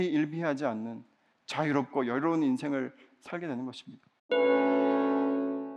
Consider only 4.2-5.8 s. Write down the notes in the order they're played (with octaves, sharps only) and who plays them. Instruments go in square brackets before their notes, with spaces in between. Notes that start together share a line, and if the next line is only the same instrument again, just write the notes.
[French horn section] D2 A3 C#4 [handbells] B4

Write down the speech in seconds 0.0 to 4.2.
일비하지 않는 자유롭고 여유로운 인생을 살게 되는 것입니다.